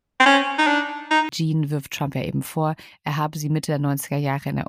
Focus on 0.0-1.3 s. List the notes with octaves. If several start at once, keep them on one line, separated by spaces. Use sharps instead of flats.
C4
C#4
D#4
D4
D#4